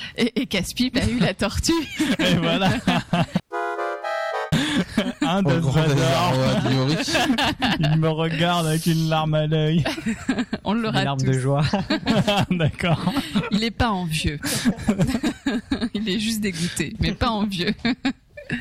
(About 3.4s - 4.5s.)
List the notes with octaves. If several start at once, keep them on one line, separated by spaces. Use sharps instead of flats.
F4 G#4 B4
F4 G#4 B4 C5 D5
D#5 E5 G5 G#5
A4 B4 C#5 D#5 F#5 G5